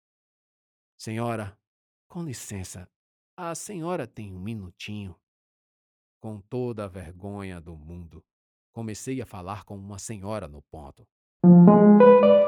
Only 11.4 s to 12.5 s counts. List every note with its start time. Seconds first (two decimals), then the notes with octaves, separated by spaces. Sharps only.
11.44 F3
11.67 G#3
12.00 B4
12.23 D5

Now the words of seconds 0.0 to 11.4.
Senhora, com licença, a senhora tem um minutinho? Com toda a vergonha do mundo, comecei a falar com uma senhora no ponto.